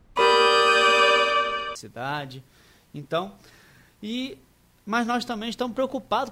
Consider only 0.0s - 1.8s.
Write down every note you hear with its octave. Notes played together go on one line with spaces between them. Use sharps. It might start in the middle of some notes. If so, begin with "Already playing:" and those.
G4 A#4 D5 B5 D#6 G6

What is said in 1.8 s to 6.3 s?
cidade. Então, e mas nós também estamos preocupados